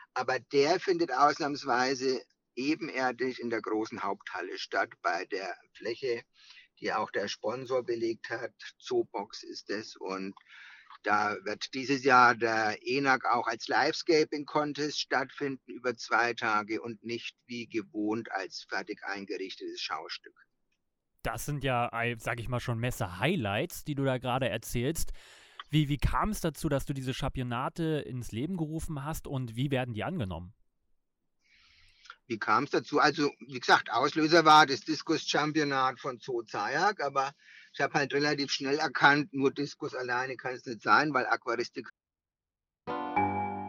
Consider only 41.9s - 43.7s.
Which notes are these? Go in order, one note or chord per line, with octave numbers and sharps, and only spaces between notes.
B3 D4 F4
G2 G#5